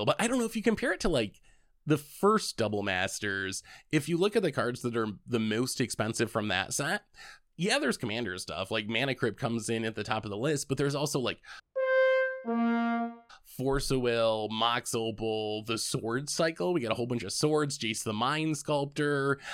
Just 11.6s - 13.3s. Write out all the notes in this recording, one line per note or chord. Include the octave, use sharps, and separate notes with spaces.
C5
A#3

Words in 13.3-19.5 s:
Force of Will, Mox Opal, the Sword Cycle. We got a whole bunch of swords, Jace the Mind Sculptor.